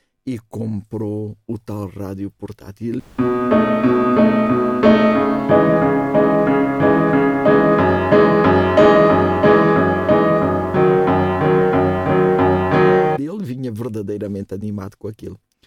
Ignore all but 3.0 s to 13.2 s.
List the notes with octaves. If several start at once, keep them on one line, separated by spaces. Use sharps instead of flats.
B2
A3 D#4
B2
A3 D#4
B2
A3 D#4
C#3
E3 G#3 D#4
C#3
E3 G#3 D#4
C#3
E3 G#3 D#4
C#3
E3 G#3 D#4
F#2
E3 G#3 D#4
F#2
E3 G#3 D#4
F#2
E3 G#3 D#4
F#2
E3 G#3 D#4
F#2
D#3 F#3
F#2
D#3 F#3
F#2
D#3 F#3
F#2
D#3 F#3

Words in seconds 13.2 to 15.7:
E ele vinha verdadeiramente animado com aquilo.